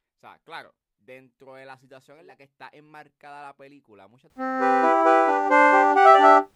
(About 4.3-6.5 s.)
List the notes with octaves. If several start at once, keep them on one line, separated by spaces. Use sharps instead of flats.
C4
G4 B4
E4
G4 B4
D4
D4 C5
G4
G4 F#5
E5
D5
D4 E5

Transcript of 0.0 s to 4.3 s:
O sea, claro, dentro de la situación en la que está enmarcada la película, muchas